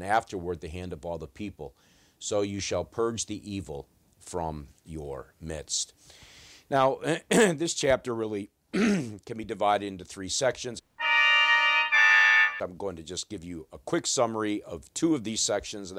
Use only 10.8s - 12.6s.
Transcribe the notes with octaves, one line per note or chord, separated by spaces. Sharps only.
D4 D5 D#5 A#5
G#3 B3 C#5 A5 D6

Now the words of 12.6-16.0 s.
I'm going to just give you a quick summary of two of these sections and